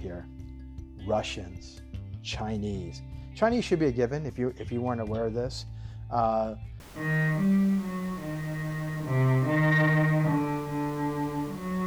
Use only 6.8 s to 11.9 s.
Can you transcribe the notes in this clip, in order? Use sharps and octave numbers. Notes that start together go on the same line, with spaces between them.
D#3
G3
F#3
D#3
C3
D#3
D3
D3
F#3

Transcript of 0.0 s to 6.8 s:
here, Russians, Chinese. Chinese should be a given if you if you weren't aware of this. Uh,